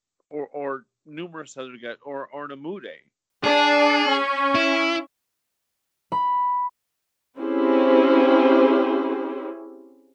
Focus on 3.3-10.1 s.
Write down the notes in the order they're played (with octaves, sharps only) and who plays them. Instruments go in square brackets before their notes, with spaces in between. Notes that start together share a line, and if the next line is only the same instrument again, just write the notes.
[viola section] D4 [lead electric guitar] G#4
[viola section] C#4
[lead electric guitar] E4
[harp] B5
[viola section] C4 C#4 E4 G4 G#4 C5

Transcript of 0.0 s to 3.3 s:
or or numerous other guys or or Namude.